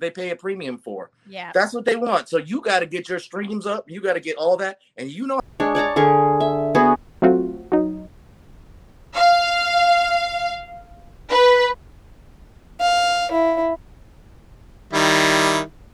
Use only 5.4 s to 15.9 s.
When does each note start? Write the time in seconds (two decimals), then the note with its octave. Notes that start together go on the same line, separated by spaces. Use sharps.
5.60 G#3 D4 C#5
5.75 C#5 D5 A5 A#5
5.96 D3 G#4 A#4 C#6
6.40 E5
6.75 B3 F#4 G#4
7.22 F#3 A3 C4 F4 F#4
7.72 F#3 D#4
9.16 F5
11.30 B4
12.80 F5
13.31 E4
14.93 D#3 G3 E4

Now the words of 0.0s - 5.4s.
they pay a premium for. yeah. That's what they want. So you got to get your streams up. You got to get all that. And you know